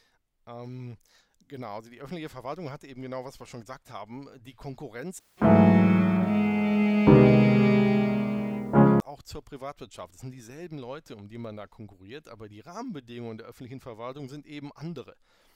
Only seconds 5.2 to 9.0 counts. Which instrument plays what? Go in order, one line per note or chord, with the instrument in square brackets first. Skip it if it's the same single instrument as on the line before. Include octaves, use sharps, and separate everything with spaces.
[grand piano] G#2 E3 A3 [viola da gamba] F#3
[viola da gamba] G#3
[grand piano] C3 D#3 G3 B3 D#4
C#3 F3 G#3 C#4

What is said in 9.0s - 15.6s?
auch zur Privatwirtschaft. Es sind dieselben Leute, um die man da konkurriert, aber die Rahmenbedingungen der öffentlichen Verwaltung sind eben andere.